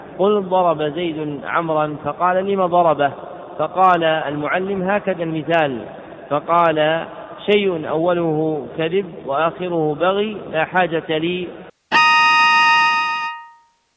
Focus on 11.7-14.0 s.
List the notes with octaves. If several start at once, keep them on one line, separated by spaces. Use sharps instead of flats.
A#5 D#6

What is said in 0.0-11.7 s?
قل ضرب زيد عمرا فقال لم ضربه؟ فقال المعلم هكذا المثال. فقال شيء أوله كذب وآخره بغي لا حاجة لي